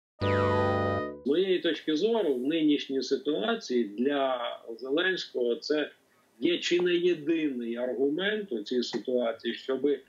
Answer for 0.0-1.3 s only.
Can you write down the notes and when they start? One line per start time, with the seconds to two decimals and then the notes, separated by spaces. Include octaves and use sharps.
0.21 D2 G2 B4 D#5